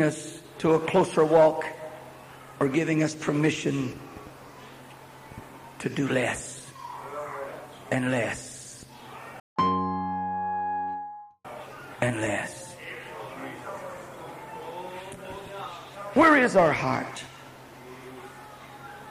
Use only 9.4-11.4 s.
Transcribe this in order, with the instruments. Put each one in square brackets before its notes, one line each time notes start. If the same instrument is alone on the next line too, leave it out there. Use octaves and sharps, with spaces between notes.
[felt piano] F#2 [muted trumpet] G#5 [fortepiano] C6